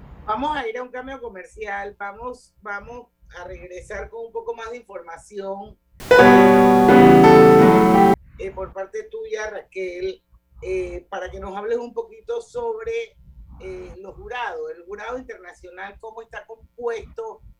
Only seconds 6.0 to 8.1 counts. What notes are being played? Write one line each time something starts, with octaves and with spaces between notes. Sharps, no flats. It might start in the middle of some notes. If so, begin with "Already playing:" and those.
B4
B2 G3 B3 C#5
C#3 E3 G3 B3
A4
A2 F#3 A3
G4